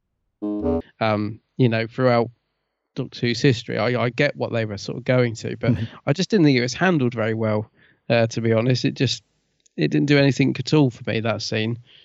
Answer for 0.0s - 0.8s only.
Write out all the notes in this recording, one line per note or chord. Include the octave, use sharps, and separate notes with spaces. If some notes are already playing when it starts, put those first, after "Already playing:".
G#2
E2 D3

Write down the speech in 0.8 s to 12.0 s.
um, you know, throughout Doctor Who's history, I, I get what they were sort of going to, but I just didn't think it was handled very well. Uh, to be honest, it just it didn't do anything at all for me that scene.